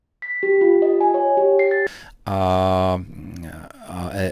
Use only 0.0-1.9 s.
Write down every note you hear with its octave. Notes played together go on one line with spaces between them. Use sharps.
B6
G4
F4
D#5
G#5
C#5
G4
C7
A6